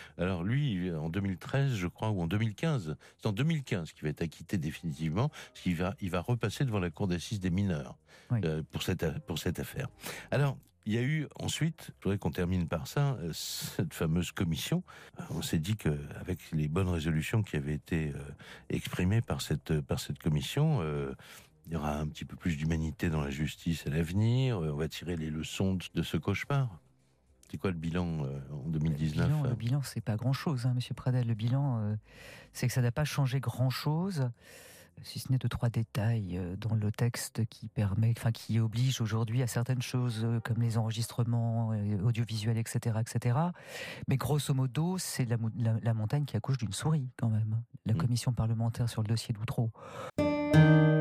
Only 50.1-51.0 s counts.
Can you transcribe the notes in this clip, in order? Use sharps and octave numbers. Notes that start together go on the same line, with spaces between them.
D4
D#3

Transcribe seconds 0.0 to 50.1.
alors lui en 2013 je crois ou en 2015, c'est en 2015 qu'il va être acquitté définitivement, parce qu'il va il va repasser devant la cour d'assises des mineurs oui. euh, pour cette pour cette affaire. Alors il y a eu ensuite, je voudrais qu'on termine par ça, euh, cette fameuse commission. On s'est dit que avec les bonnes résolutions qui avaient été euh, exprimées par cette par cette commission. Euh, il y aura un petit peu plus d'humanité dans la justice à l'avenir. On va tirer les leçons de ce cauchemar. C'est quoi le bilan euh, en 2019 Le bilan, le bilan c'est pas grand-chose, hein, Monsieur Pradel. Le bilan, euh, c'est que ça n'a pas changé grand-chose, si ce n'est deux trois détails euh, dans le texte qui permet, enfin qui oblige aujourd'hui à certaines choses euh, comme les enregistrements euh, audiovisuels, etc., etc. Mais grosso modo, c'est la, la, la, montagne qui accouche d'une souris quand même. La mmh. commission parlementaire sur le dossier d'Outreau,